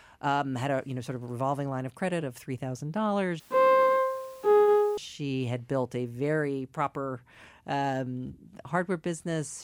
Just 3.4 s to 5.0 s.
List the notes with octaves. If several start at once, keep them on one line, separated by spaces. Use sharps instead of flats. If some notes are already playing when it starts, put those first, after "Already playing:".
C5
G#4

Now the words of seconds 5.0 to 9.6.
She had built a very proper um, hardware business.